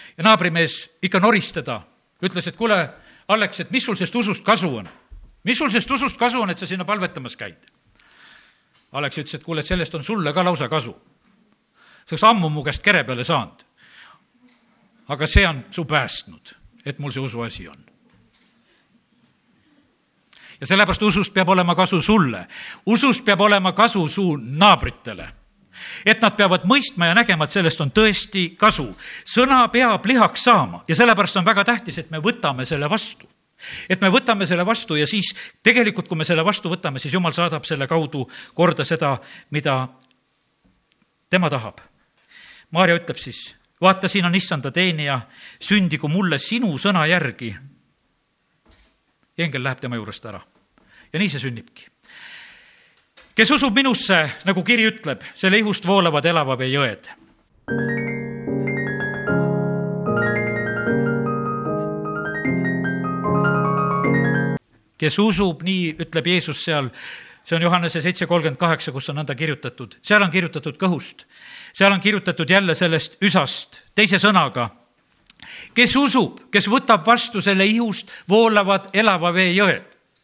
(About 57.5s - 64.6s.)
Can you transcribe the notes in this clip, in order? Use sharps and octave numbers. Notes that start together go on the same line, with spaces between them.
C#3 G3 A#3 G6
G#6
A#6
C#7
C7
C#3 G3 A#3
C7
A#6
G#6
G#6
G#6
C#3 F3 G#3 F6
A#2 G#3 D#6
F6
A#6
G#6
C7
C7
A#6
G6
F6
C#3 G3 A#3 G6
F6
D#6
D#6
D#3 G#3 D#6
D#6
F6
G6
A#6
C3 F3 G#3 C7
A#6
G6
D#6
C#3 F3 G#3 C6
D#6
F6
D#6
C#6
D#6
C#6
C#3 F3 A#3 C7
A#6
G#6
G6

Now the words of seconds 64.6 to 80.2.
kes usub, nii ütleb Jeesus seal, see on Johannese seitse kolmkümmend kaheksa, kus on nõnda kirjutatud, seal on kirjutatud kõhust. seal on kirjutatud jälle sellest üsast teise sõnaga kes usub, kes võtab vastu selle ihust voolavad elava vee jõed.